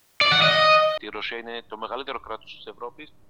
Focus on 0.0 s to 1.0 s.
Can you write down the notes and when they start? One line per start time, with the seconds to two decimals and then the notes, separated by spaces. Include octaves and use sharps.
0.21 D5
0.32 F#5
0.42 D#5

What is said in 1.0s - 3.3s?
τη Ρωσία, είναι το μεγαλύτερο κράτος της Ευρώπης